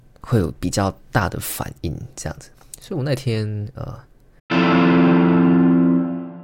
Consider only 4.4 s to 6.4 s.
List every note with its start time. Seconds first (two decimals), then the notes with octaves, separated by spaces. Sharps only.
4.51 F3 C4 E4 F4 A4 D5